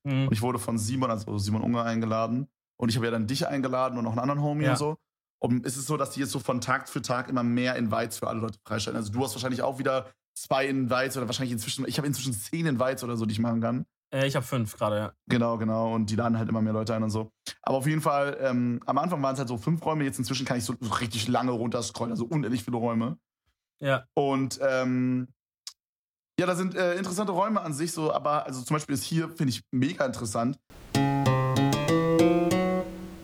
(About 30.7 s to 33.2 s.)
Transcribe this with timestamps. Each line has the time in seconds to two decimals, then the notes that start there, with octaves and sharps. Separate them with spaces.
30.95 C#3
31.26 C3
31.56 C#3
31.73 D3
31.88 E3
32.19 F3
32.51 F#3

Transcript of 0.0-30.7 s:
Mhm. Und ich wurde von Simon, also Simon Unger, eingeladen. Und ich habe ja dann dich eingeladen und noch einen anderen Homie ja. und so. Und es ist so, dass die jetzt so von Tag für Tag immer mehr Invites für alle Leute freistellen. Also du hast wahrscheinlich auch wieder zwei Invites oder wahrscheinlich inzwischen, ich habe inzwischen zehn Invites oder so, die ich machen kann. Äh, ich habe fünf gerade, ja. Genau, genau. Und die laden halt immer mehr Leute ein und so. Aber auf jeden Fall, ähm, am Anfang waren es halt so fünf Räume, jetzt inzwischen kann ich so, so richtig lange runterscrollen, also unendlich viele Räume. Ja. Und ähm, ja, da sind äh, interessante Räume an sich, so, aber also zum Beispiel ist hier, finde ich, mega interessant.